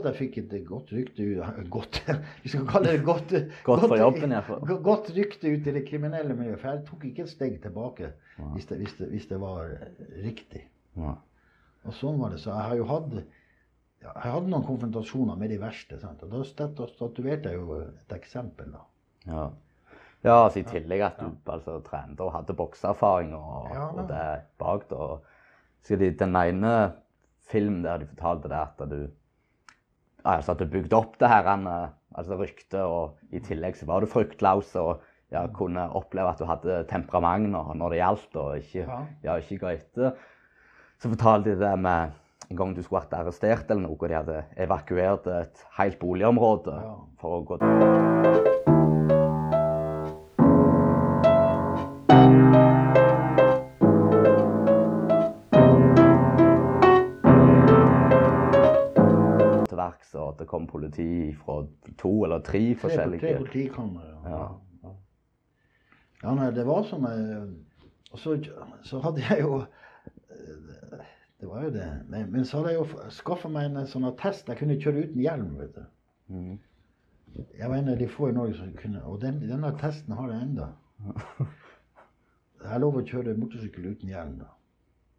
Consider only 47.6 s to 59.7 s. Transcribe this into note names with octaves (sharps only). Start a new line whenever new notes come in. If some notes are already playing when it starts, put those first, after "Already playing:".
Already playing: A1 A2 E3
C5
C5
A4
C5
D#2 D#3 E4
C#5
E5
F#1 E2 C#3
E5
C2 C3 D#3 F#5
D#5
C5
C5
A1 G#2 E3
A4
C5
C#5
E5
F#1 E2 C3 D#5
E4
E4
F#4
F#1 E2 C3
A4
C5
C#5
D#5
C#5
A1 G#2 E3 C5
C5